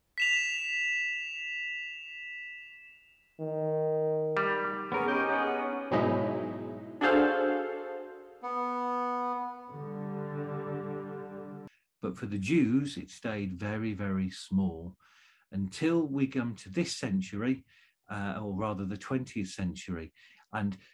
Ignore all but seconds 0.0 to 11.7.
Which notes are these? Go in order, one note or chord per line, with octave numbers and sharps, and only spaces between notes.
B6 E7 F7
D#3
G3
B3 C#4 G#4 A#4
C#4 D#4 G4 G#4
B3 C#4
G#2 B2 F#3 G#3 D#4 E4
D4 F#4 G#4 A4 C5 F5
B3
D3 G3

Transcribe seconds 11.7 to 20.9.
But for the Jews, it stayed very, very small until we come to this century, uh, or rather the 20th century. And